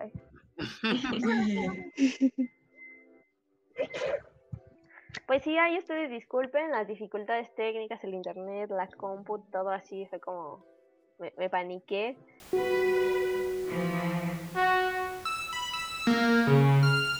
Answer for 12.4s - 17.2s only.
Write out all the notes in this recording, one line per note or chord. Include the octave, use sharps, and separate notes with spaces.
G3 F#4 B4
E3 F3
F#4
E6
B5
E6
A#3
C#3
F6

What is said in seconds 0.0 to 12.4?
¿eh? Pues sí, ahí ustedes disculpen las dificultades técnicas, el internet, la compu, todo así fue como me, me paniqué.